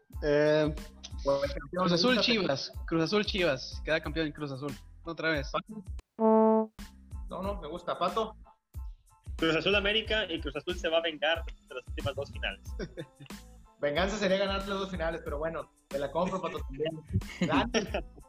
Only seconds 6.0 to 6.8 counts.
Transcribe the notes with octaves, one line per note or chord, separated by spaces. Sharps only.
A3